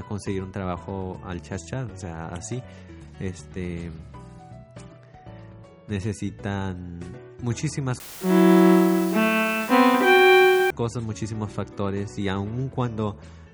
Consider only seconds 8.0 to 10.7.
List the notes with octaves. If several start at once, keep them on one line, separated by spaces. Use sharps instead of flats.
F#3 E4
A3
B3 C4
F#4 G5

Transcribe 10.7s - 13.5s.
cosas, muchísimos factores y aun cuando